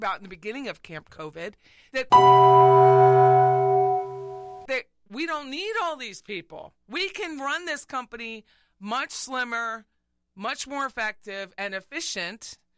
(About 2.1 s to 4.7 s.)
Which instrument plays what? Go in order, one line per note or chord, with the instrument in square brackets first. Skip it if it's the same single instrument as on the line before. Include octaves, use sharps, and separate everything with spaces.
[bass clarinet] C3 [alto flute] F#5 [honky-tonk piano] B5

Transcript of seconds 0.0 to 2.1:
about in the beginning of Camp COVID, that